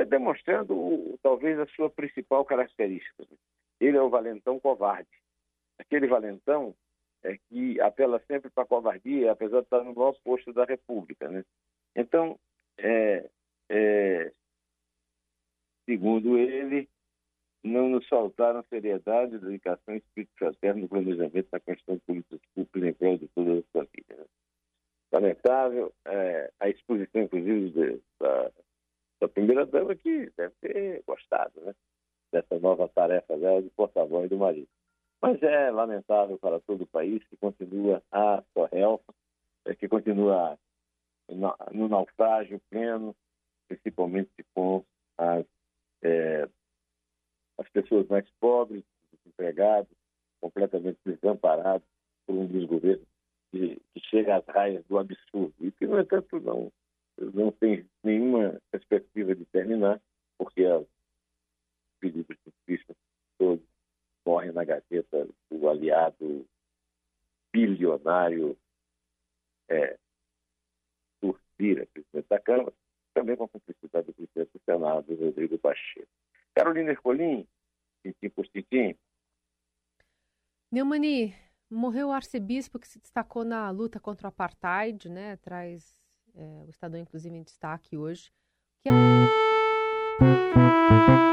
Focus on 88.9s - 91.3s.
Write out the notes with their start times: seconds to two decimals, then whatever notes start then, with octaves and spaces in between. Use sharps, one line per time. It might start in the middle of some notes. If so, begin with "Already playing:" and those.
Already playing: B2 B3 A4
90.21 C3 C4 F#4
90.56 B2 B3 E4
90.90 A2 A3
91.08 C3 C4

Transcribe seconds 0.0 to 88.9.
demonstrando talvez a sua principal característica. Ele é o valentão covarde. Aquele valentão é que apela sempre para a covardia, apesar de estar no maior posto da República. Né? Então, é, é, segundo ele, não nos faltaram seriedade, dedicação e espírito fraterno no planejamento da questão de políticas em prol de todas as famílias. Lamentável. É, a exposição, inclusive, de, da, da primeira-dama, que deve ter gostado né, dessa nova tarefa dela de porta-voz do marido. Mas é lamentável para todo o país que continua a Sorrel, é, que continua no, no naufrágio pleno, principalmente com as, é, as pessoas mais pobres, desempregados, completamente desamparados por um desgoverno que, que chega às raias do absurdo e que, no entanto, não, não tem nenhuma perspectiva de terminar, porque os pedidos de justiça todos morrem na gaveta do aliado bilionário é, Turcira, presidente da Câmara, também com a cumplicidade do presidente do Senado, Rodrigo Pacheco. Carolina Ercolim, tintim por tintim. Neumani, Morreu o arcebispo que se destacou na luta contra o apartheid, né? Traz é, o Estadão, inclusive, em destaque hoje. O que